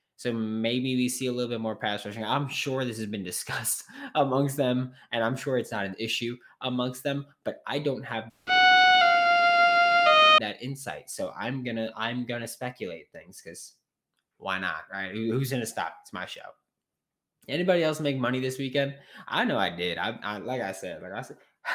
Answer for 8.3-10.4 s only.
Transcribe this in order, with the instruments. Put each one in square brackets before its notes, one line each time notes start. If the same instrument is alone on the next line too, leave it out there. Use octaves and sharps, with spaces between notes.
[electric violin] F#5
F5
D#5